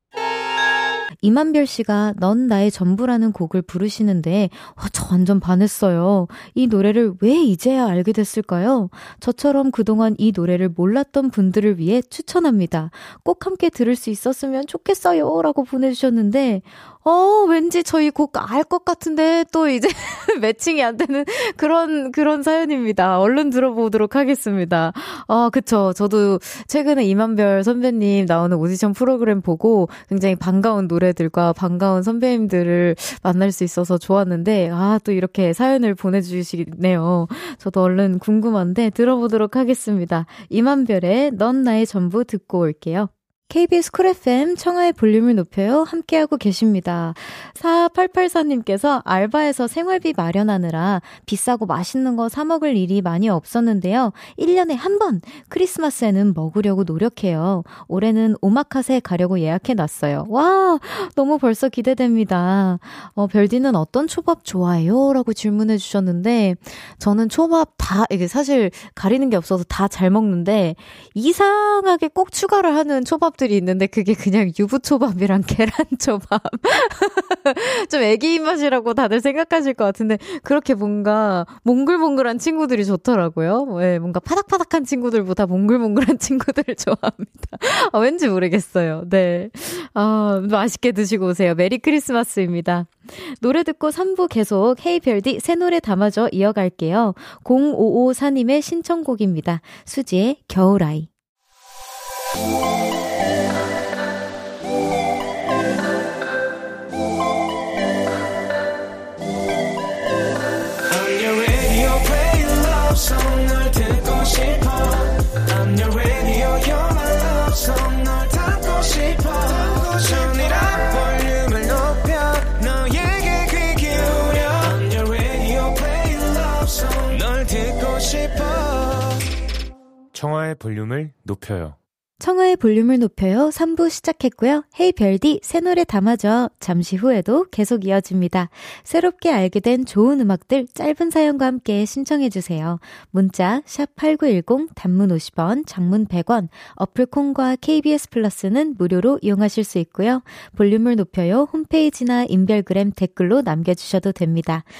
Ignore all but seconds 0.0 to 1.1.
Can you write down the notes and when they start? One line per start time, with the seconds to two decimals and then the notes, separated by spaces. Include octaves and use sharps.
0.16 C3 A4 A#4 G#5 A#5
0.58 G#6